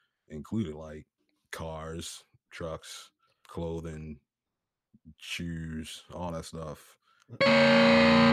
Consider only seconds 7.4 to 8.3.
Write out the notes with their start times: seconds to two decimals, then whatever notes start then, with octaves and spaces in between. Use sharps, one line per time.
7.41 A#3 C#5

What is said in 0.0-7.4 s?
included, like cars, trucks, clothing, shoes, all that stuff, mm.